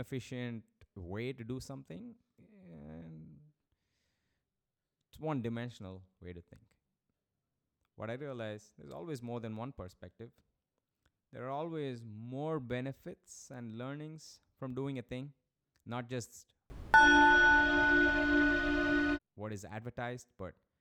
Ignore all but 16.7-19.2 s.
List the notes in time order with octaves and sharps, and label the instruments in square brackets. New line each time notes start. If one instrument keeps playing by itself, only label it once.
[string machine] D4 F4 D#5 [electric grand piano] A5 [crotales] F#6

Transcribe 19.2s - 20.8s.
what is advertised, but